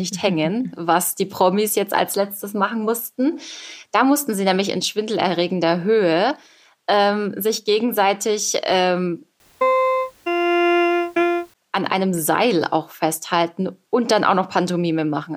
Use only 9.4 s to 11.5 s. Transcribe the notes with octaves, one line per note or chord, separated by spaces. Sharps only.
C5
F4
F4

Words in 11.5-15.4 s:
an einem Seil auch festhalten und dann auch noch Pantomime machen.